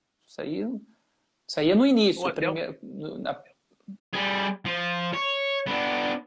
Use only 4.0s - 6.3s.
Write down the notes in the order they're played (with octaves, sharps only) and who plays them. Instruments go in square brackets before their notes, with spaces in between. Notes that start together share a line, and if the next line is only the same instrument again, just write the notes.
[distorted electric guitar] G3 G#4
F3
C#5
B3 D4